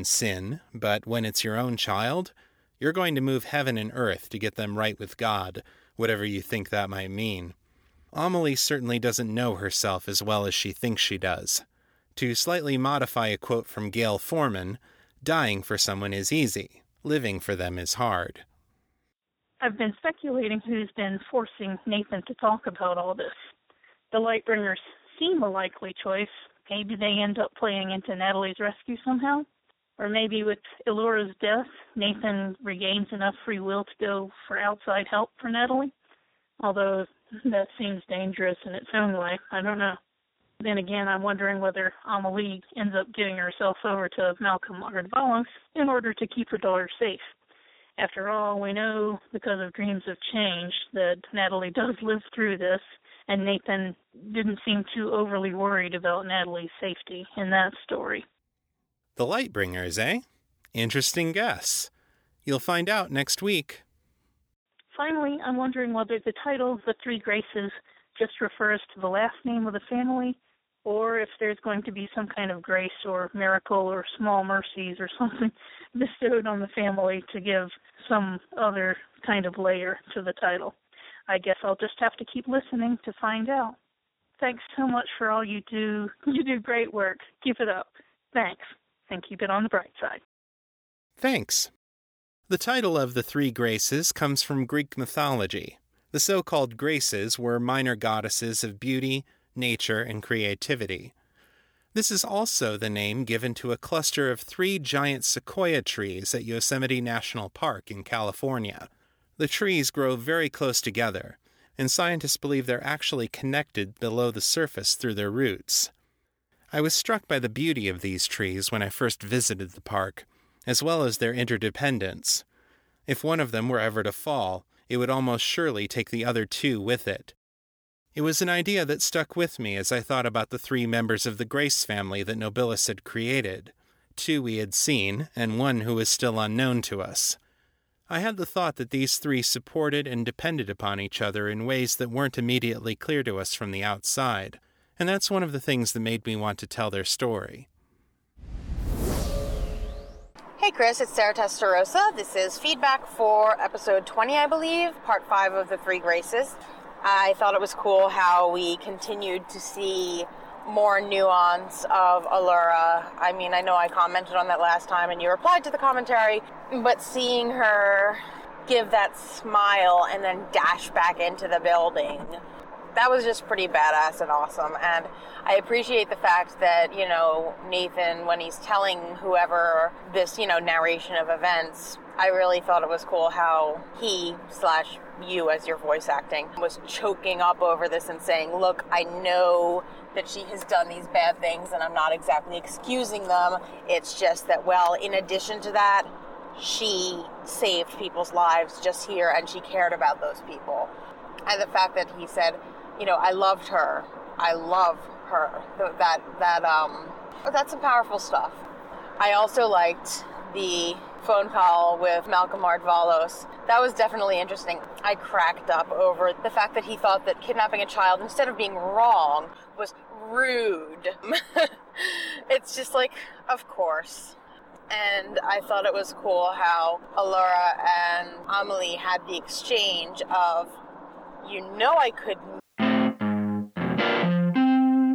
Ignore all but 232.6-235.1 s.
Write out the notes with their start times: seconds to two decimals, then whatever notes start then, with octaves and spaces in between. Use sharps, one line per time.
232.80 A2 C4
233.21 G#2
233.77 F2 B2
233.98 A#3 D4 F4 A#4 B4 F5
234.23 F3
234.55 C4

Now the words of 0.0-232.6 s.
sin, but when it's your own child, you're going to move heaven and earth to get them right with God, whatever you think that might mean. Amelie certainly doesn't know herself as well as she thinks she does. To slightly modify a quote from Gayle Forman, dying for someone is easy, living for them is hard. I've been speculating who's been forcing Nathan to talk about all this. The Lightbringers seem a likely choice. Maybe they end up playing into Natalie's rescue somehow. Or maybe with Elora's death, Nathan regains enough free will to go for outside help for Natalie. Although that seems dangerous in its own way. I don't know. Then again, I'm wondering whether Amelie ends up giving herself over to Malcolm Ardvalos in order to keep her daughter safe. After all, we know because of Dreams of Change that Natalie does live through this, and Nathan didn't seem too overly worried about Natalie's safety in that story. The Lightbringers, eh? Interesting guess. You'll find out next week. Finally, I'm wondering whether the title, The Three Graces, just refers to the last name of the family or if there's going to be some kind of grace or miracle or small mercies or something bestowed on the family to give some other kind of layer to the title. I guess I'll just have to keep listening to find out. Thanks so much for all you do. You do great work. Keep it up. Thanks. And keep it on the bright side. Thanks. The title of the Three Graces comes from Greek mythology. The so called Graces were minor goddesses of beauty, nature, and creativity. This is also the name given to a cluster of three giant sequoia trees at Yosemite National Park in California. The trees grow very close together, and scientists believe they're actually connected below the surface through their roots. I was struck by the beauty of these trees when I first visited the park, as well as their interdependence. If one of them were ever to fall, it would almost surely take the other two with it. It was an idea that stuck with me as I thought about the three members of the Grace family that Nobilis had created two we had seen, and one who was still unknown to us. I had the thought that these three supported and depended upon each other in ways that weren't immediately clear to us from the outside, and that's one of the things that made me want to tell their story. Hey Chris, it's Sarah Testarossa. This is feedback for episode 20, I believe, part 5 of the Three Graces. I thought it was cool how we continued to see more nuance of Allura. I mean, I know I commented on that last time and you replied to the commentary, but seeing her give that smile and then dash back into the building that was just pretty badass and awesome. And I appreciate the fact that, you know, Nathan, when he's telling whoever this, you know, narration of events, I really thought it was cool how he slash you as your voice acting was choking up over this and saying, Look, I know that she has done these bad things and I'm not exactly excusing them. It's just that, well, in addition to that, she saved people's lives just here and she cared about those people. And the fact that he said, you know, I loved her. I love her. That that um, that's some powerful stuff. I also liked the phone call with Malcolm Ardvalos. That was definitely interesting. I cracked up over the fact that he thought that kidnapping a child, instead of being wrong, was rude. it's just like, of course. And I thought it was cool how Allura and Amelie had the exchange of, you know, I could